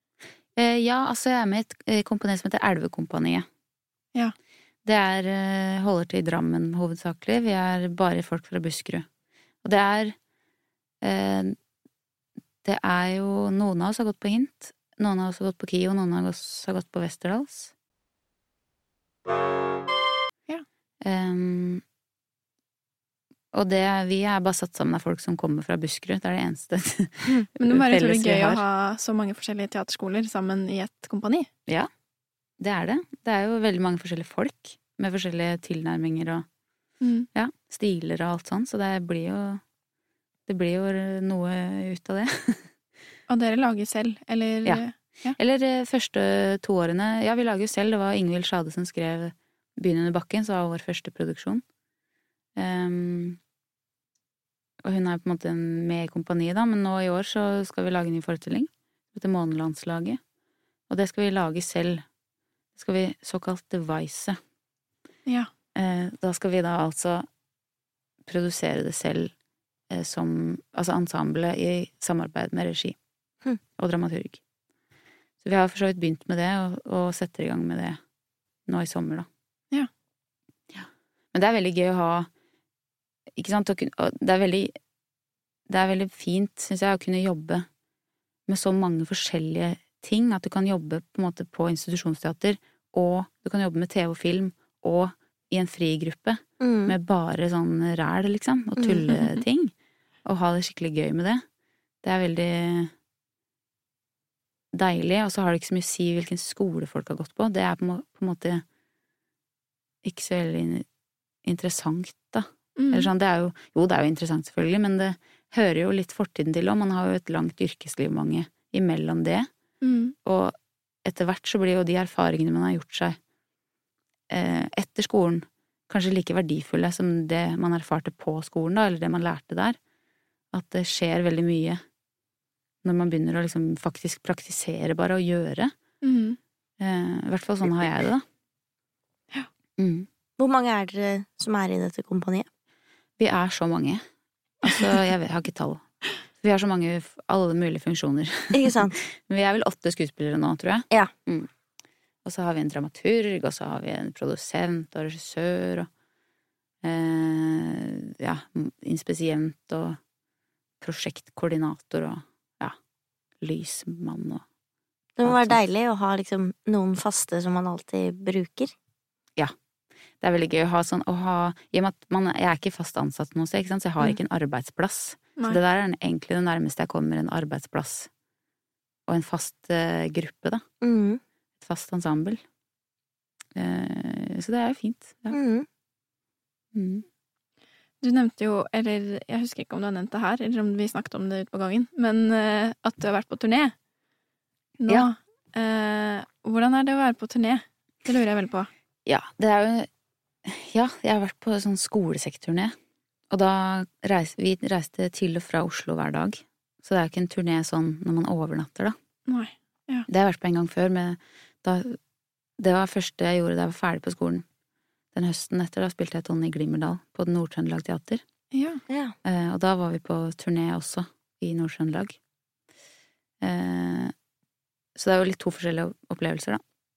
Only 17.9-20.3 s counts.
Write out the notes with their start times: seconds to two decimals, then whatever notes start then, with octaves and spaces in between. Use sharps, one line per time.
19.28 F#2 C#3
19.88 C5 D5 C6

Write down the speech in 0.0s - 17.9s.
Eh, ja, altså jeg er med i et eh, kompani som heter Elvekompaniet. Ja. Det er eh, holder til i Drammen hovedsakelig. Vi er bare folk fra Buskerud. Og det er eh, Det er jo Noen av oss har gått på Hint. Noen av oss har gått på KIO, noen av oss har gått på Westerdals.